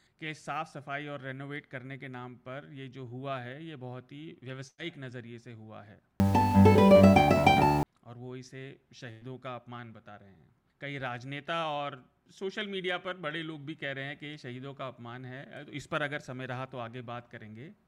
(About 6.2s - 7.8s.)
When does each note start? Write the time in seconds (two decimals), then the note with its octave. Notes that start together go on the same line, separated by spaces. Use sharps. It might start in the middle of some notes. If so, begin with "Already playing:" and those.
Already playing: G2
6.34 B3 A5
6.55 G2
6.65 A4
6.75 G3 B4
6.91 G2 D5
7.03 E5
7.16 D2 G5
7.31 E5
7.36 D2
7.46 G5
7.57 D2 A5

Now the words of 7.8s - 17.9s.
और वो इसे शहीदों का अपमान बता रहे हैं। कई राजनेता और सोशल मीडिया पर बड़े लोग भी कह रहे हैं कि शहीदों का अपमान है। तो इस पर अगर समय रहा तो आगे बात करेंगे।